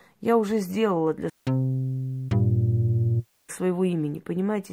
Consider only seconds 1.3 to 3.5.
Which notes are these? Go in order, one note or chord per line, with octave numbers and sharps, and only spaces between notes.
C3
G2 A#2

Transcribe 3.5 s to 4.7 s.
своего имени, понимаете?